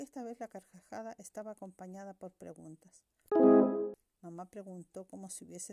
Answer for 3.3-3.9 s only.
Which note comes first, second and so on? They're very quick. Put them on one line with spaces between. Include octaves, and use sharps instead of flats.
G#4 E4 C4 G#3